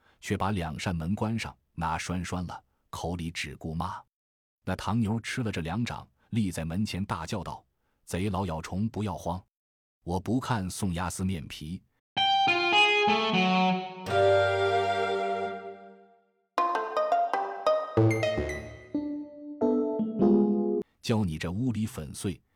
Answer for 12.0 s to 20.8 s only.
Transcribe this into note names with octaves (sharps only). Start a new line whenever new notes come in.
G5
F4
G#4
A3
F#3
G2 G3 G4 A#4 F5
F4
A3
D#5
F5
G3
D#5
A2
C7
D#5
D2
B6
D4
B3 D4 A4 E5
A3
G3 G#3 B3 F4 G#4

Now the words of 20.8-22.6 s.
教你这屋里粉碎，